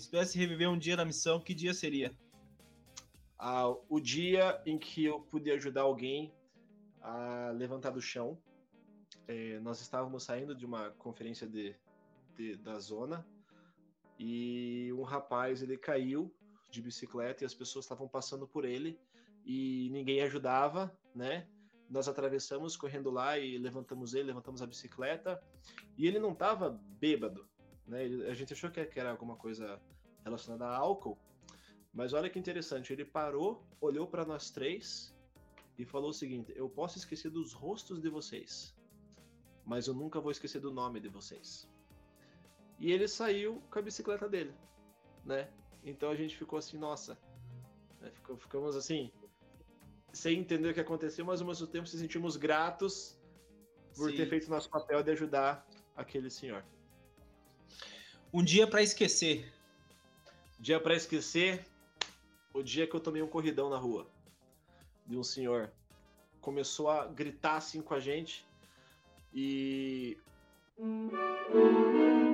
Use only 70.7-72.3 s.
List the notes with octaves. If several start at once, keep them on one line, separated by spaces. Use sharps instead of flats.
A3
F#4 D5
A3 A#3 E4 F#4 A4
A#3 B3 D#4